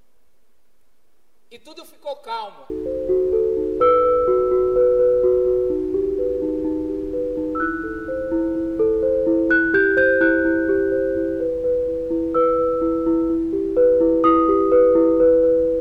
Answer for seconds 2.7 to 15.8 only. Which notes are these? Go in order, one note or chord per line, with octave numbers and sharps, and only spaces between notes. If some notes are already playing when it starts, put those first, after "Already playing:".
Already playing: D#4 F#4 A4
C5
F#4
A4
D#4
B4 E6
B4
F#4
F#4
B4
B4
F#4
F#4
D#4
G4
B4
D#4
D#4
G4
B4
D#4
E6
E4 F#6
A4
C5
E4
E4
A4
C5
E4
E4 F#6
G4 G6
C5 G6
E4 F#6
E4
G4
C5
E4
B4
B4
E4
E4
B4 E6
B4
E4
E4
E4
G4
B4
E4
E4 D#6
G4
B4
E4
B4
B4